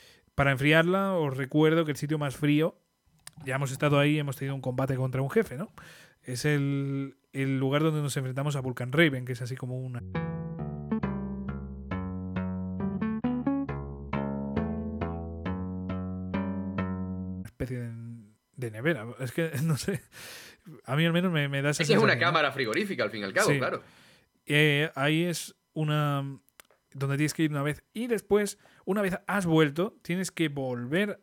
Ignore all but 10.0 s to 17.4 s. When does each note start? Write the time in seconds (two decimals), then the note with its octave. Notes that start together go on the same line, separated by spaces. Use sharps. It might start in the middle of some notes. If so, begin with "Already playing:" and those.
Already playing: F#2
10.15 D2 E3
10.59 D2
10.92 A3
11.02 C#2 G3
11.48 C#2
11.91 F#2
12.36 F#2
12.80 D2 G3
13.02 A3
13.24 D2 B3
13.47 C#4
13.68 C#2
14.13 C#2
14.56 E2 A3
15.01 E2
15.45 F#2
15.89 F#2
16.34 F#2 G3
16.78 F#2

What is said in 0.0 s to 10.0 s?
Para enfriarla, os recuerdo que el sitio más frío, ya hemos estado ahí, hemos tenido un combate contra un jefe, ¿no? Es el, el lugar donde nos enfrentamos a Vulcan Raven, que es así como una